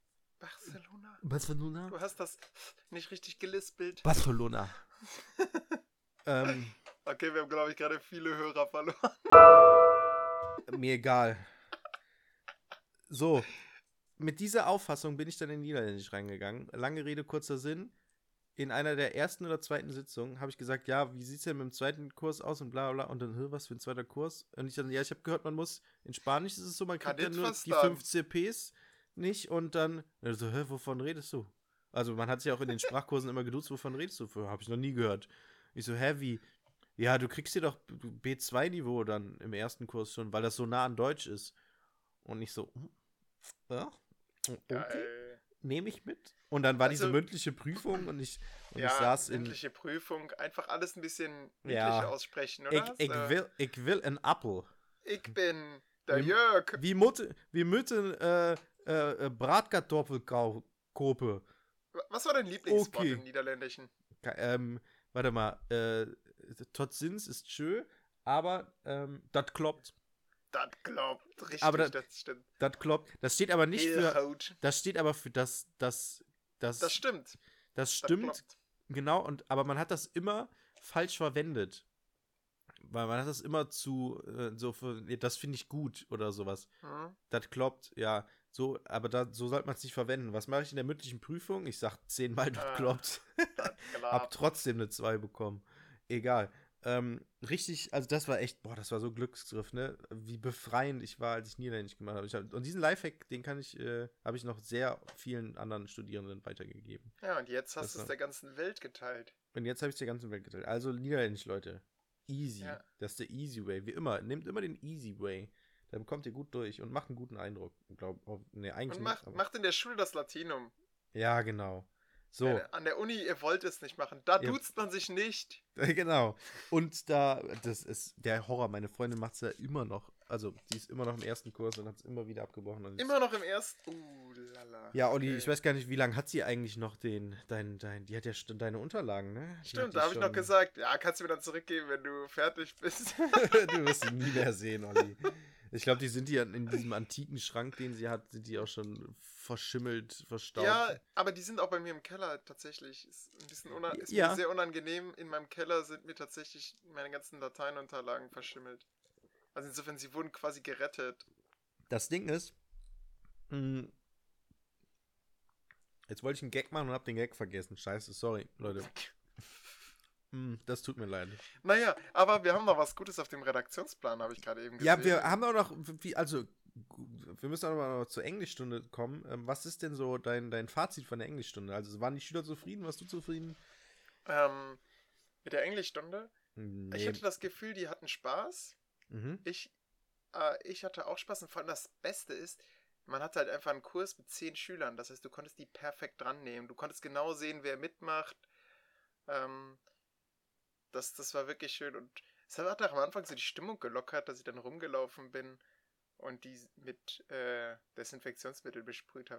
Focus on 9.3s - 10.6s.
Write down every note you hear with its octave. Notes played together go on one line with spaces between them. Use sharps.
B4 E5 D6 E6